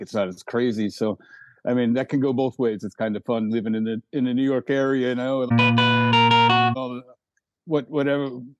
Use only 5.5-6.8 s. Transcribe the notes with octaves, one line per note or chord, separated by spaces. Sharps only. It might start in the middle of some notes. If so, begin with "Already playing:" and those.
Already playing: A#2
B4
B4
A#4
A#4
F#4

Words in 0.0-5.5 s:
It's not as crazy. So, I mean, that can go both ways. It's kind of fun living in the in the New York area, you know, with